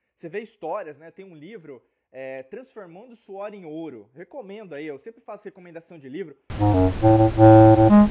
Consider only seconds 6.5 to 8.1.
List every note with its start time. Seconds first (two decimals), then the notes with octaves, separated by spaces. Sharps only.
6.59 G#2
6.73 F#2
7.03 A2
7.18 A2
7.37 A2
7.76 A2
7.90 G#3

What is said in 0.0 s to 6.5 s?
Você vê histórias, né? Tem um livro é, Transformando Suor em Ouro. Recomendo aí, eu sempre faço recomendação de livro.